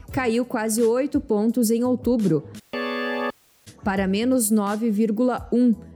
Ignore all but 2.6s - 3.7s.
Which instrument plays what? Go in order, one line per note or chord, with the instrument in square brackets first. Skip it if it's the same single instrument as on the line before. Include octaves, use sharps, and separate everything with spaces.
[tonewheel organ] B3 G#4 C#5 D5 A5